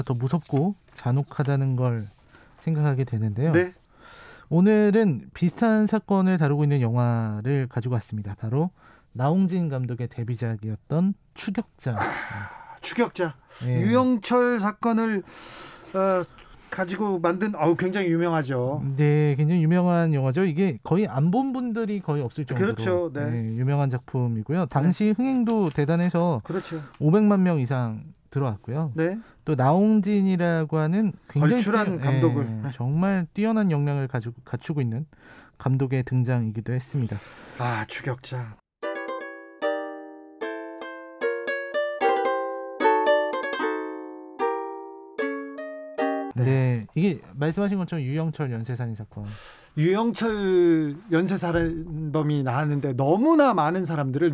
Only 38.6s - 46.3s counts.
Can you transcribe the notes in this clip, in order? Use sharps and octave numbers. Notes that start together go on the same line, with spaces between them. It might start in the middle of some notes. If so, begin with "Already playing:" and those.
E4 G4 B4 D5
C#5
C5
C#5
D#4 G4 A#4 D5
E4 A4 C5
C5
F4 A#4 C#5
C#5
D5
E4 G4 A#4 C#5
C5
B4
C5
D#4 F#4 A4 C#5
D5
C5
C#5
C5
D#4 F#4 A4
E4 G4 A#4
C#4 F4 A4 C#5
D#5
C#4 E4 G4 A#4 D#5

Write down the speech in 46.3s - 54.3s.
네. 이게 말씀하신 것처럼 유영철 연쇄살인 사건. 유영철 연쇄살인범이 나왔는데 너무나 많은 사람들을